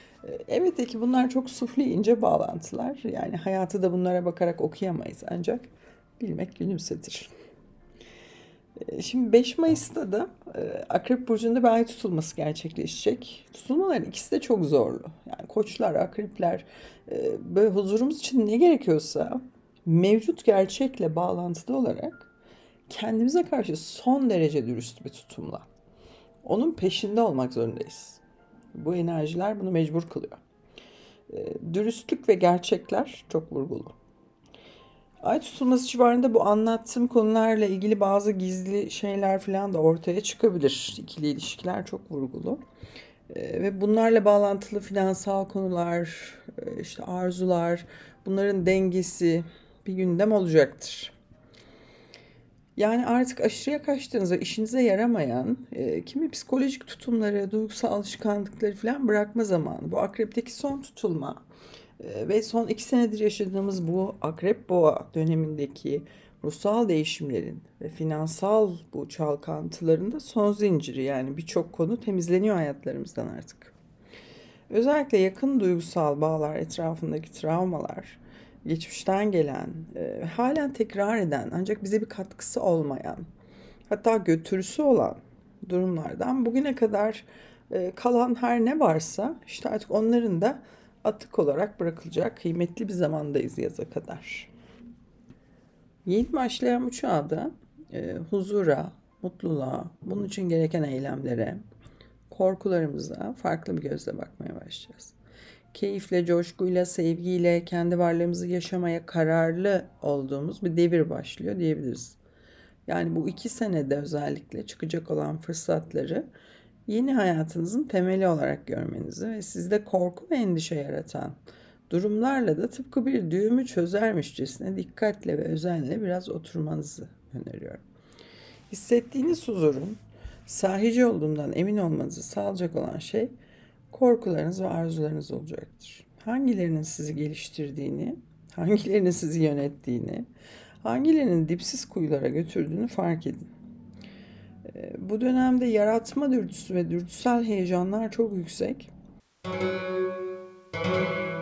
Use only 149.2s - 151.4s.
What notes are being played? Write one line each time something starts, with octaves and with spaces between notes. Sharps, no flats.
F#3
E3
F#3
E3
F#3
E3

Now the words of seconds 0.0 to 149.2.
Evet ki bunlar çok sufli ince bağlantılar. Yani hayatı da bunlara bakarak okuyamayız ancak bilmek gülümsetir. E, şimdi 5 Mayıs'ta da e, Akrep Burcu'nda bir ay tutulması gerçekleşecek. Tutulmaların ikisi de çok zorlu. Yani koçlar, akrepler e, böyle huzurumuz için ne gerekiyorsa mevcut gerçekle bağlantılı olarak kendimize karşı son derece dürüst bir tutumla onun peşinde olmak zorundayız. Bu enerjiler bunu mecbur kılıyor. Dürüstlük ve gerçekler çok vurgulu. Ay tutulması civarında bu anlattığım konularla ilgili bazı gizli şeyler falan da ortaya çıkabilir. İkili ilişkiler çok vurgulu. Ee, ve bunlarla bağlantılı finansal konular, e, işte arzular, bunların dengesi bir gündem olacaktır. Yani artık aşırıya kaçtığınızda işinize yaramayan e, kimi psikolojik tutumları, duygusal alışkanlıkları falan bırakma zamanı. Bu akrepteki son tutulma ee, ve son iki senedir yaşadığımız bu akrep boğa dönemindeki ruhsal değişimlerin ve finansal bu çalkantılarında son zinciri yani birçok konu temizleniyor hayatlarımızdan artık. Özellikle yakın duygusal bağlar etrafındaki travmalar, geçmişten gelen, e, halen tekrar eden ancak bize bir katkısı olmayan, hatta götürüsü olan durumlardan bugüne kadar e, kalan her ne varsa işte artık onların da atık olarak bırakılacak kıymetli bir zamandayız yaza kadar. Yeni başlayan bu çağda e, huzura, mutluluğa, bunun için gereken eylemlere, korkularımıza farklı bir gözle bakmaya başlayacağız. Keyifle, coşkuyla, sevgiyle kendi varlığımızı yaşamaya kararlı olduğumuz bir devir başlıyor diyebiliriz. Yani bu iki senede özellikle çıkacak olan fırsatları yeni hayatınızın temeli olarak görmenizi ve sizde korku ve endişe yaratan durumlarla da tıpkı bir düğümü çözermişçesine dikkatle ve özenle biraz oturmanızı öneriyorum. Hissettiğiniz huzurun sahici olduğundan emin olmanızı sağlayacak olan şey korkularınız ve arzularınız olacaktır. Hangilerinin sizi geliştirdiğini, hangilerinin sizi yönettiğini, hangilerinin dipsiz kuyulara götürdüğünü fark edin. Ee, bu dönemde yaratma dürtüsü ve dürtüsel heyecanlar çok yüksek.